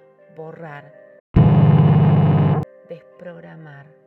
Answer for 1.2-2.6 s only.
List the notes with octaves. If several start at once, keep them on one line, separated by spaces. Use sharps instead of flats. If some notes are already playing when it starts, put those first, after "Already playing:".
G2 A#2 D3 E3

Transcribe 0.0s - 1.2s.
borrar,